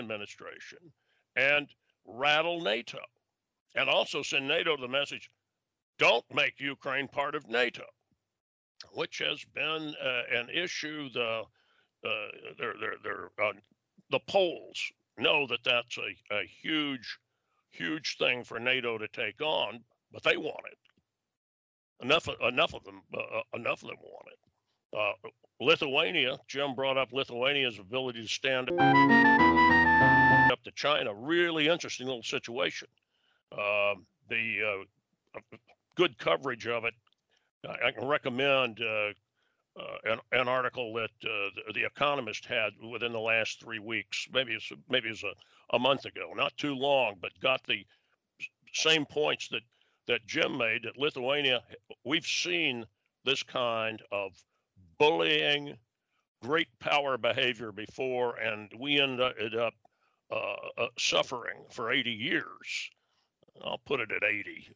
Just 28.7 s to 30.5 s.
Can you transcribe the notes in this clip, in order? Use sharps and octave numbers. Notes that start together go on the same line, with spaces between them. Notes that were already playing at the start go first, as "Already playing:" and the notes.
Already playing: F3
C#3 G5
B5
A#3 A#5
A5
E2 B5
B5
E2 A#5
A5
C3
C3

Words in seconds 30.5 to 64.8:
up to China. Really interesting little situation. Um, the uh, good coverage of it. I can recommend uh, an, an, article that the, the, Economist had within the last three weeks. Maybe it's maybe it's a, a month ago, not too long, but got the same points that that Jim made. That Lithuania, we've seen this kind of bullying, great power behavior before, and we ended up uh, uh, suffering for 80 years. I'll put it at 80,